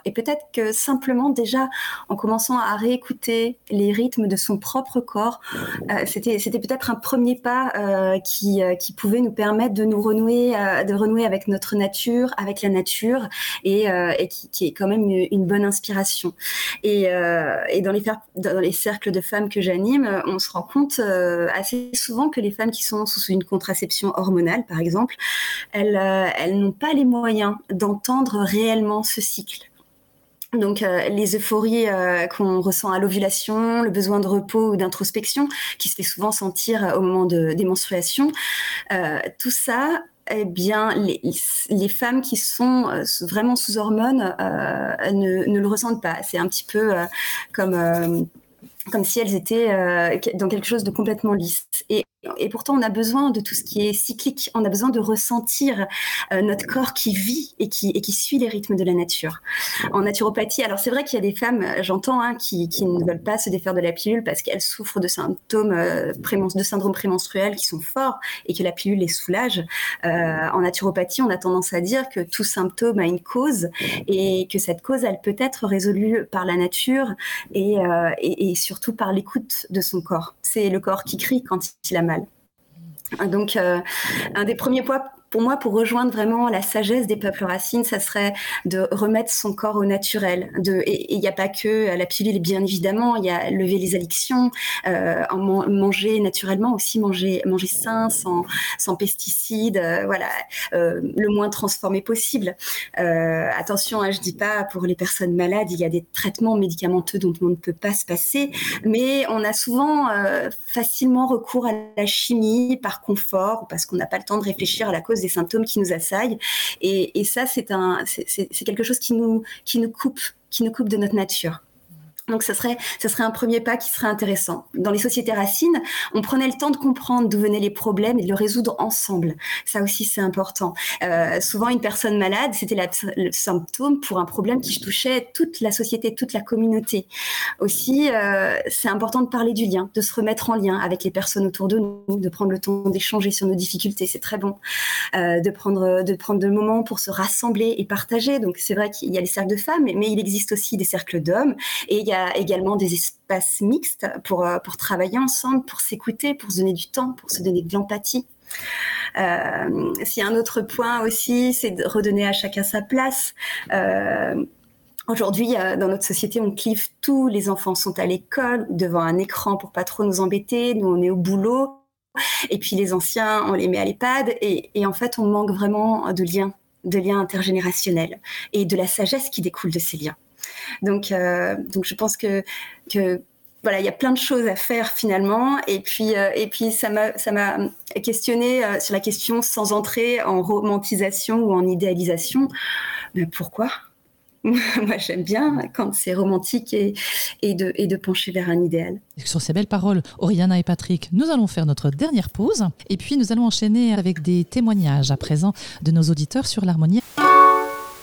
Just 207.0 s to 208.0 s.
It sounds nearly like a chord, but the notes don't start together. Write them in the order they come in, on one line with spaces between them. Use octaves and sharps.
D4 F#4 C#5 A4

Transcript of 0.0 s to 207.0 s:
Et peut-être que simplement déjà, en commençant à réécouter les rythmes de son propre corps, euh, c'était, peut-être un premier pas euh, qui, euh, qui pouvait nous permettre de nous renouer, de renouer avec notre nature, avec la nature, et, qui, est quand même une, bonne inspiration. Et, dans, les, cercles de femmes que j'anime, on se rend compte assez souvent que les femmes qui sont sous une contraception hormonale, par exemple, elles, elles n'ont pas les moyens d'entendre réellement ce cycle. Donc euh, les euphories euh, qu'on ressent à l'ovulation, le besoin de repos ou d'introspection, qui se fait souvent sentir euh, au moment de, des menstruations, tout ça, eh bien, les, femmes qui sont vraiment sous hormones ne, ne, le ressentent pas. C'est un petit peu comme comme si elles étaient dans quelque chose de complètement lisse. Et et pourtant, on a besoin de tout ce qui est cyclique. On a besoin de ressentir euh, notre corps qui vit et qui, suit les rythmes de la nature. En naturopathie, alors c'est vrai qu'il y a des femmes, euh, j'entends, hein, qui, ne veulent pas se défaire de la pilule parce qu'elles souffrent de symptômes euh, de syndrome prémenstruel qui sont forts et que la pilule les soulage. En naturopathie, on a tendance à dire que tout symptôme a une cause et que cette cause, elle peut être résolue par la nature et surtout par l'écoute de son corps. C'est le corps qui crie quand il a mal. Donc, euh, un des premiers points pour moi, pour rejoindre vraiment la sagesse des peuples racines, ça serait de remettre son corps au naturel. De, et il n'y a pas que la pilule, bien évidemment, il y a lever les addictions, euh, manger naturellement aussi, manger, manger sain, sans, sans pesticides, euh, voilà, euh, le moins transformé possible. Euh, attention, hein, je dis pas pour les personnes malades, il y a des traitements médicamenteux dont on ne peut pas se passer, mais on a souvent euh, facilement recours à la chimie par confort, parce qu'on n'a pas le temps de réfléchir à la cause des symptômes qui nous assaillent. Et, ça, c'est quelque chose qui nous, qui nous coupe, qui nous coupe de notre nature. Donc, ce serait, ce serait un premier pas qui serait intéressant. Dans les sociétés racines, on prenait le temps de comprendre d'où venaient les problèmes et de le résoudre ensemble. Ça aussi, c'est important. Euh, souvent, une personne malade, c'était le symptôme pour un problème qui touchait toute la société, toute la communauté. Aussi, euh, c'est important de parler du lien, de se remettre en lien avec les personnes autour de nous, de prendre le temps d'échanger sur nos difficultés. C'est très bon. Euh, de prendre, de prendre des moments pour se rassembler et partager. Donc, c'est vrai qu'il y a les cercles de femmes, mais il existe aussi des cercles d'hommes et il y a également des espaces mixtes pour, euh, pour travailler ensemble, pour s'écouter, pour se donner du temps, pour se donner de l'empathie. Euh, S'il y a un autre point aussi, c'est de redonner à chacun sa place. Euh, Aujourd'hui, dans notre société, on clive tout. Les enfants sont à l'école, devant un écran pour pas trop nous embêter. Nous, on est au boulot. Et puis les anciens, on les met à l'EHPAD. Et, et en fait, on manque vraiment de liens, de liens intergénérationnels et de la sagesse qui découle de ces liens. Donc, euh, donc je pense que, voilà, il y a plein de choses à faire finalement. Et puis, euh, ça m'a, ça questionné euh, sur la question sans entrer en romantisation ou en idéalisation. Mais pourquoi? Moi, j'aime bien quand c'est romantique et, et, de, et de pencher vers un idéal. Sur ces belles paroles, Oriana et Patrick, nous allons faire notre dernière pause. Et puis, nous allons enchaîner avec des témoignages à présent de nos auditeurs sur l'harmonie